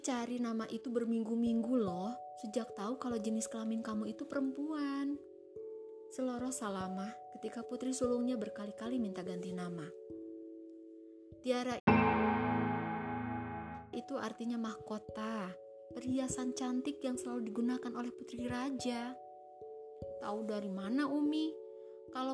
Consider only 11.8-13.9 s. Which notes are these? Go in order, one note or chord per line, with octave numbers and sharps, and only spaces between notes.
E2 A2 A#5 C6 D7 E7